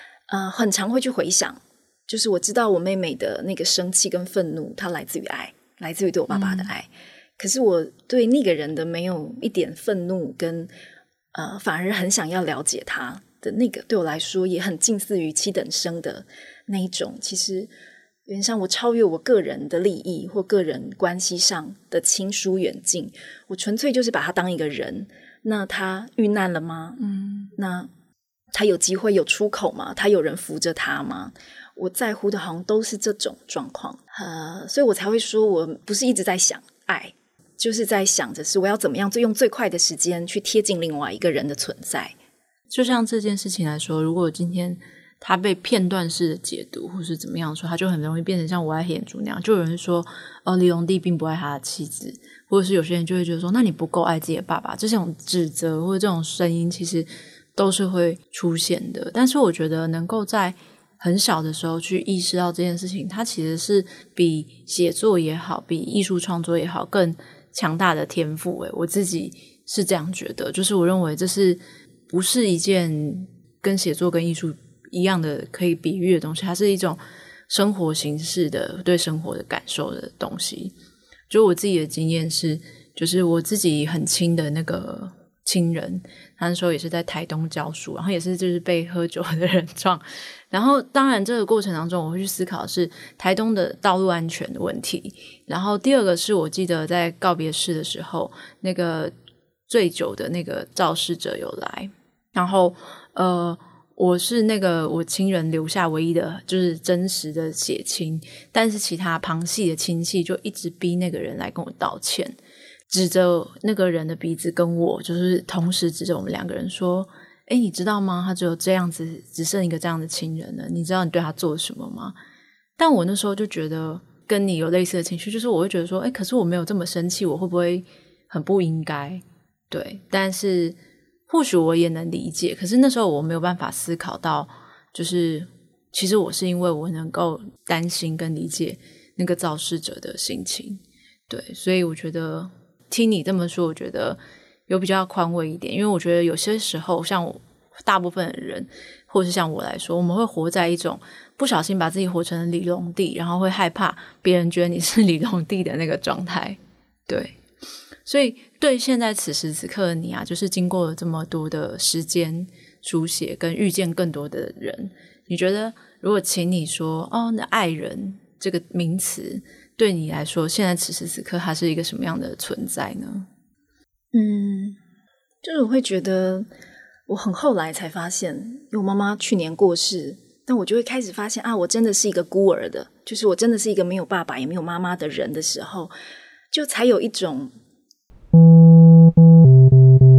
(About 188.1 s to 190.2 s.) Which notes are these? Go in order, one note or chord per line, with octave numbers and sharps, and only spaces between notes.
E3
E3
C3
C3
C3